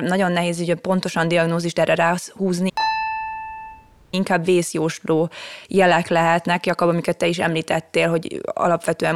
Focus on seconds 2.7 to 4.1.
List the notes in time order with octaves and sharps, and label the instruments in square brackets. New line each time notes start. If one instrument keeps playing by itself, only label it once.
[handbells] A5